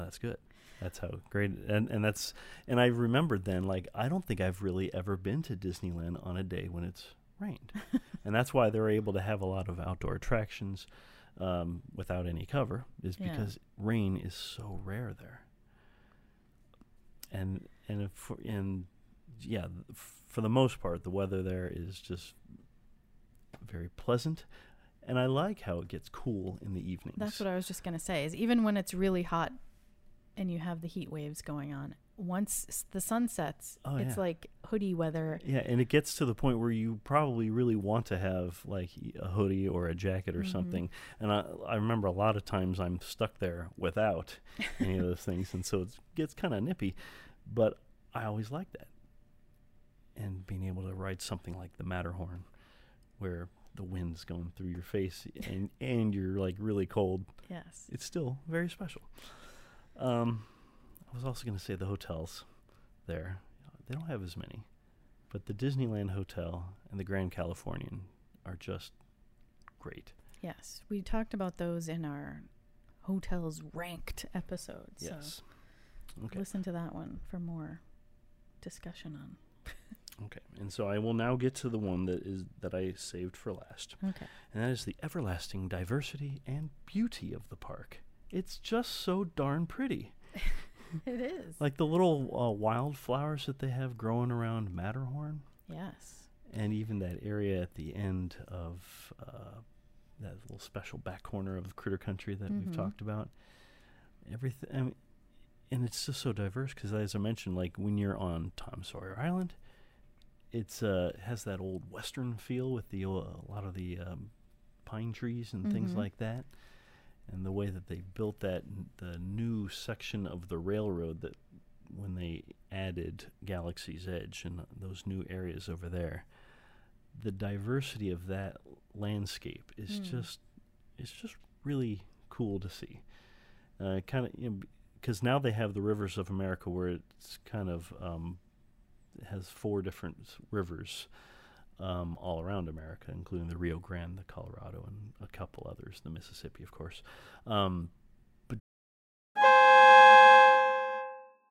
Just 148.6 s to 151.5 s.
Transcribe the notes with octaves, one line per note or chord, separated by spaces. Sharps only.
C5 G#5